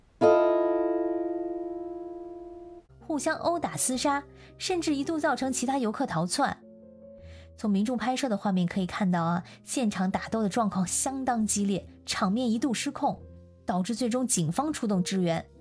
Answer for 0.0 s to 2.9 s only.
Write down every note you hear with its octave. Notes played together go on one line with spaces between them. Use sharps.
E4 F4 A4 D#5